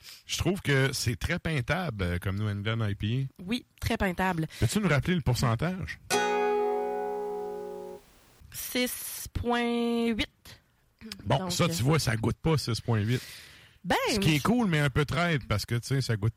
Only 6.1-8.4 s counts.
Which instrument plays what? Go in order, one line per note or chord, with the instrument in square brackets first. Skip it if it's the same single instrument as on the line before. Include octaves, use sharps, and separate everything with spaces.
[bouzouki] F#3 B3 G#4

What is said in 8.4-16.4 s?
6.8. Bon, Donc, ça, tu vois, ça goûte pas 6.8. Ben, Ce qui est cool, mais un peu traite, parce que, tu sais, ça goûte